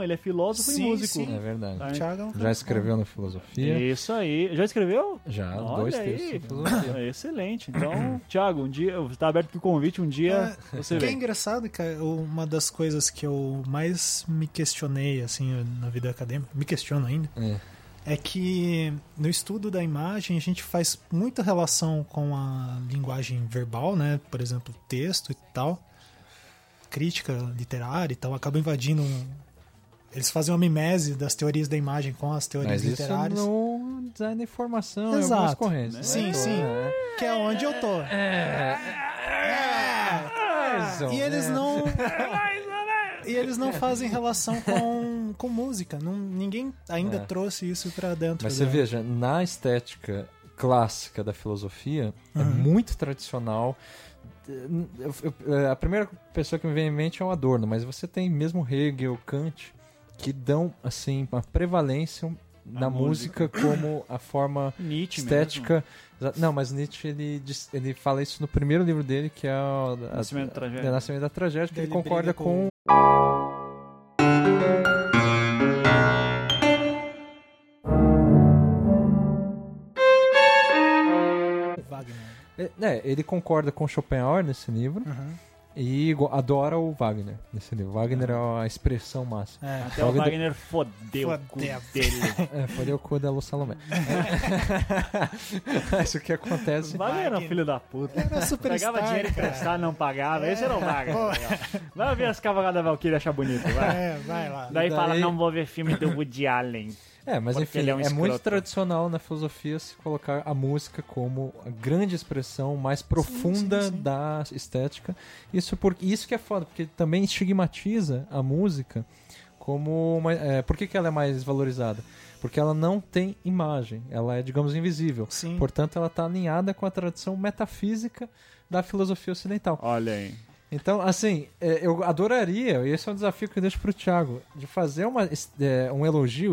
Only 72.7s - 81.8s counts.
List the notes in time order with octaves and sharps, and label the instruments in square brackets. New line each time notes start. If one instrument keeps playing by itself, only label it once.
[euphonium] C#2 [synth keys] G#5 B5 D6
[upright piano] D3
G3
F#3
F6
A#2
C#3
B1
G7
D4
[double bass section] C#2 D#3 F#3 A3
F#2 D3 F#3 A3
D2 G3
[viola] C5
C#5 A5
D#4
F3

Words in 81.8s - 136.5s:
o Wagner. é, né, ele concorda com Schopenhauer nesse livro Uhum. E adora o Wagner nesse livro. Wagner é a expressão máxima. É. Até o Wagner- Wagner fodeu o cu Fodeu. dele. É, foi o cu da Lu Salomé. Isso que acontece. O Wagner era um Wagner. filho da puta. Era superstar, Pegava dinheiro cara. emprestado, não pagava. Esse era o Wagner. Pô. tá? Vai ver as cavalgadas da Valkyrie achar bonito, vai. É, vai lá. Daí, Daí- fala, não vou ver filme do Woody Allen. É, mas Porque enfim, é é, um muito escroto. tradicional na filosofia se colocar a música como a grande expressão mais profunda sim, sim. da estética. Isso porque isso que é foda, porque também estigmatiza a música como uma, é, por que, que ela é mais valorizada? Porque ela não tem imagem, ela é, digamos, invisível. Sim. Portanto, ela está alinhada com a tradição metafísica da filosofia ocidental. Olha aí. Então, assim, é, eu adoraria, e esse é um desafio que eu deixo pro Thiago, de fazer uma, é, um elogio